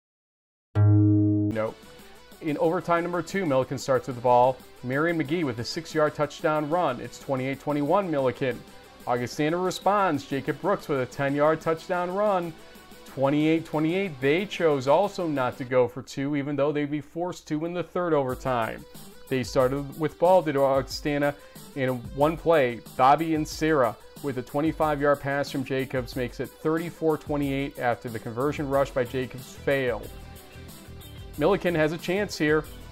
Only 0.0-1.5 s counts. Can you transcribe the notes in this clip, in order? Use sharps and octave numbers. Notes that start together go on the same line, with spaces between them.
G#2